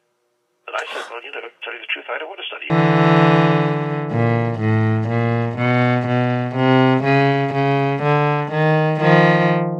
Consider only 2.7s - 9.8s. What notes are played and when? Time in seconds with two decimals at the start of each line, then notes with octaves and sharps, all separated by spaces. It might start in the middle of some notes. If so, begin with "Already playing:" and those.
Already playing: D3 E3
4.11 A#2
4.60 A2
5.08 A#2
5.57 B2
6.07 B2
6.56 C3
7.04 C#3
7.54 C#3
8.03 D3
8.52 D#3
9.01 D#3 F3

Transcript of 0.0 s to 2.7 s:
And I said, well, you know, tell you the truth, I don't want to study